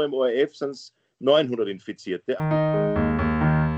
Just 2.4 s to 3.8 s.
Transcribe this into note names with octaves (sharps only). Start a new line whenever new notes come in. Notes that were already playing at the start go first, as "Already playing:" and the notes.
Already playing: D#3
D#4
G#3
D#2
D#2
D#3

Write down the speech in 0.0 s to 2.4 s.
im ORF sind es 900 Infizierte,